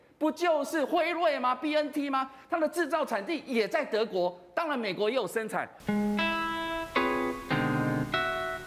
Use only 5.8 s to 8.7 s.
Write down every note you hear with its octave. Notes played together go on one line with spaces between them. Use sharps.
G#3
E4 E5
C4 F4 G#4 B4 C#5
B2 D3 D#3 G#3 C4
F#4 E5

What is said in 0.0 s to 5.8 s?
不就是辉瑞吗？BNT 吗？它的制造产地也在德国，当然美国也有生产。